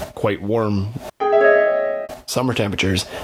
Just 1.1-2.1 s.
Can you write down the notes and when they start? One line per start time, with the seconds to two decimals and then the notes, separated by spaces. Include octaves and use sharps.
1.20 G#4 G5
1.32 E5
1.41 C#5 D#5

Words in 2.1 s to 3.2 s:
summer temperatures,